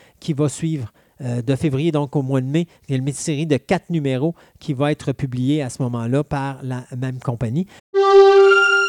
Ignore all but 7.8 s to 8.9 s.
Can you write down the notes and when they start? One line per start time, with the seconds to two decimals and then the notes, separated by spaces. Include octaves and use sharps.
7.93 G4
8.35 F6